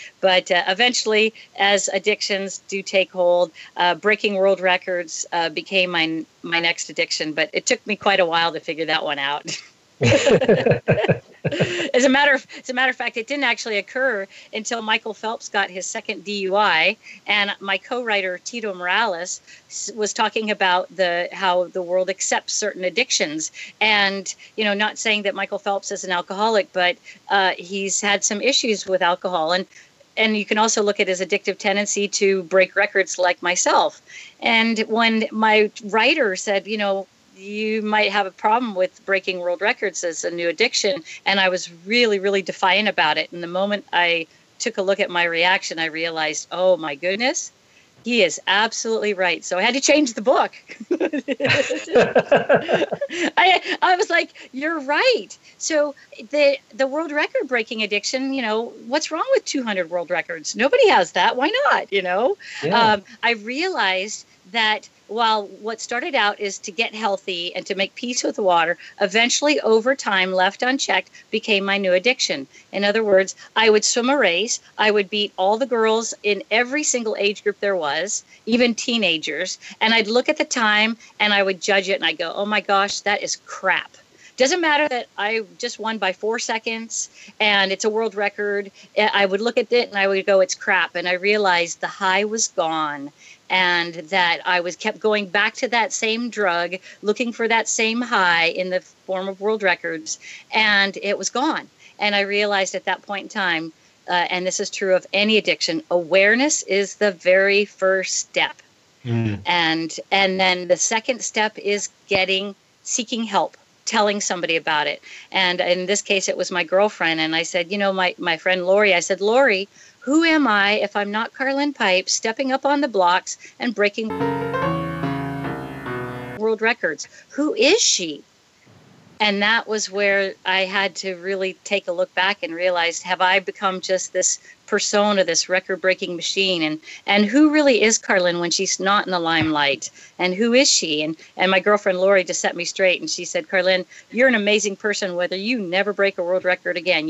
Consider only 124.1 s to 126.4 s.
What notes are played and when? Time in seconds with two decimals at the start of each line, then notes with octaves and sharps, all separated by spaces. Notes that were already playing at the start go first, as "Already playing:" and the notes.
Already playing: F#2 A4
124.20 C#3 A#4
124.41 A#4
124.54 C5
124.62 E2 C#5
125.03 C#3
125.44 C2
125.86 B2